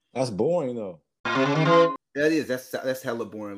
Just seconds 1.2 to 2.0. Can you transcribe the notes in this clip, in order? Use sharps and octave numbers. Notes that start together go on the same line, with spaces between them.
A2
C3
C#3
D#3
E3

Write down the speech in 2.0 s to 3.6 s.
That is that's that's hella boring.